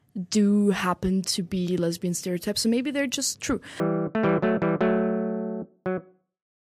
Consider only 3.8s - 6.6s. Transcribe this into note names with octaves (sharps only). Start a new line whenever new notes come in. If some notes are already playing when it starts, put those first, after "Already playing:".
Already playing: E3 G3
A3
E3 G3
F#3 A3
E3 G3
F#3 A3
F#3